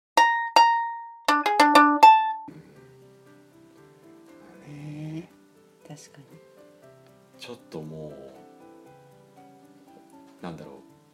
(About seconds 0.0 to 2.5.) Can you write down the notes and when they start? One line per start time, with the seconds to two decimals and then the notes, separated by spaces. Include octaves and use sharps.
0.17 A#5
0.56 A#5
1.28 D4
1.46 G#4
1.60 D4
1.75 D4
2.03 A5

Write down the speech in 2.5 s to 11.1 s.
ね。ね確かに。ちょっともうなんだろう